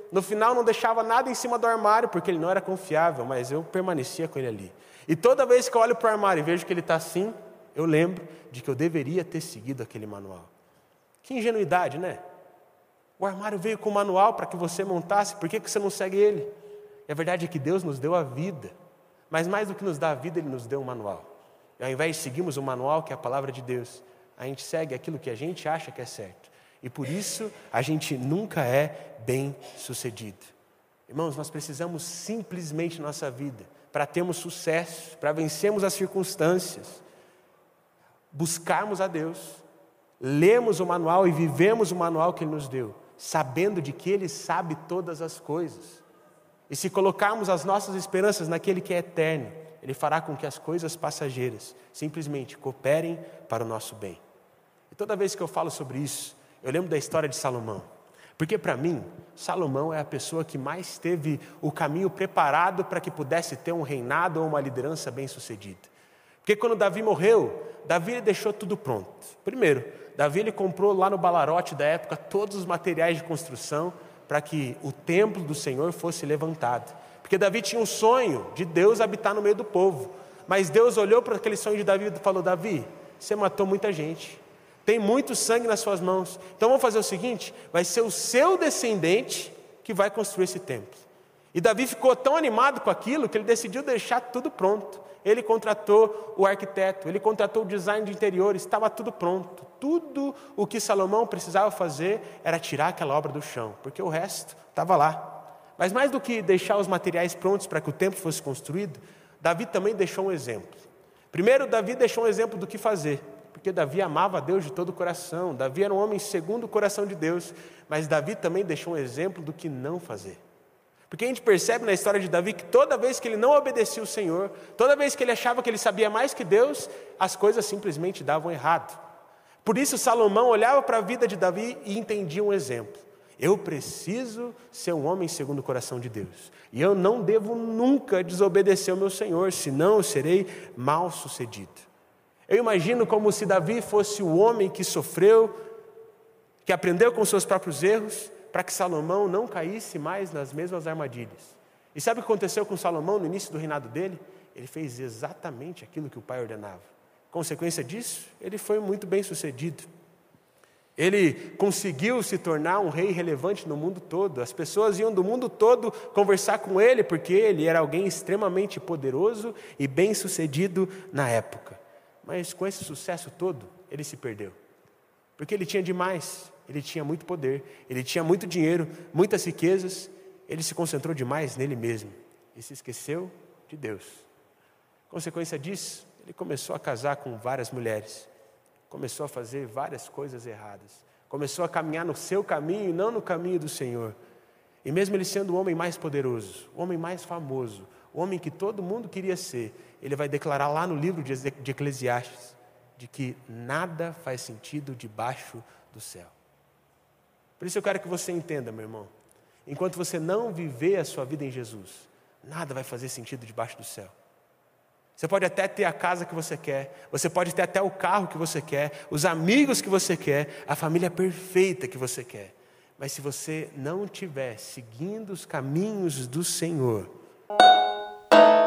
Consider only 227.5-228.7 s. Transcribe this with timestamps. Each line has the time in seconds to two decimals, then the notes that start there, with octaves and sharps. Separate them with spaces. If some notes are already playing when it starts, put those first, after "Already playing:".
Already playing: G#3
227.60 F#5
228.32 E3 A3 D#4